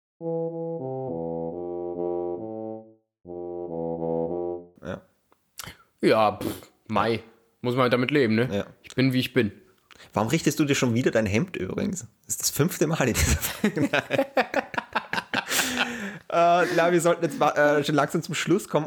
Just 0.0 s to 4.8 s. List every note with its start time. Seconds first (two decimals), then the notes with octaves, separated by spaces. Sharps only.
0.21 E3
0.50 E3
0.80 C3
1.09 E2
1.52 F2
1.96 F2
2.38 A2
3.26 F2
3.69 E2
3.98 E2
4.27 F2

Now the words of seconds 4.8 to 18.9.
Ja, ja pff, Mai. Muss man halt damit leben, ne? Ja. Ich bin, wie ich bin. Warum richtest du dir schon wieder dein Hemd übrigens? Das ist das fünfte Mal in dieser Folge. äh, na, wir sollten jetzt äh, schon langsam zum Schluss kommen.